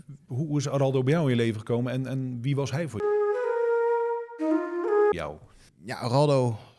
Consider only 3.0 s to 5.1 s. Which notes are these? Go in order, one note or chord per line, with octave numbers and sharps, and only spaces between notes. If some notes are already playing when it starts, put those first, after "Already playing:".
Already playing: G#4
B4
A#4
D#4
F4
A#4
G#4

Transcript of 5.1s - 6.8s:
jou? Ja, Araldo